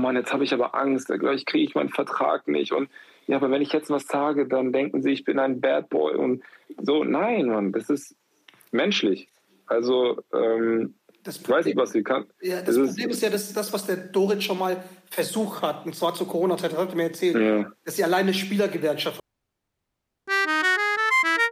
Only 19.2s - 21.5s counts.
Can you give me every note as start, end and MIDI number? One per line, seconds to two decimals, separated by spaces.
20.29 20.44 67
20.47 20.59 63
20.63 20.77 66
20.77 20.93 68
20.97 21.10 69
21.11 21.22 84
21.24 21.34 64
21.38 21.46 70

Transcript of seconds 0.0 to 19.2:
Mann, jetzt habe ich aber Angst, gleich kriege ich meinen Vertrag nicht. Und ja, aber wenn ich jetzt was sage, dann denken sie, ich bin ein Bad Boy. Und so, nein, Mann, das ist menschlich. Also, ähm, Das ich weiß nicht, was sie kann. Ja, das Es Problem ist ja, das ist das, was der Dorit schon mal versucht hat, und zwar zur Corona-Zeit, das hat er mir erzählt, Ja. dass sie alleine Spielergewerkschaft